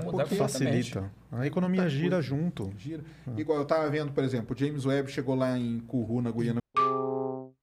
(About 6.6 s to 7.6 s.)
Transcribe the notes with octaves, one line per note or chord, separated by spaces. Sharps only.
C3 G#4 D6